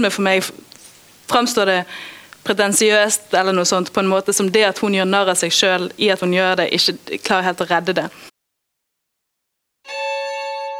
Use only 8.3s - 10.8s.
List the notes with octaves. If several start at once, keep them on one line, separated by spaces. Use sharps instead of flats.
C#5 A5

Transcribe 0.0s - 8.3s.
men for meg framstår det pretensiøst eller noe sånt på en måte som det at hun gjør narr av seg sjøl i at hun gjør det, ikke klarer helt å redde det.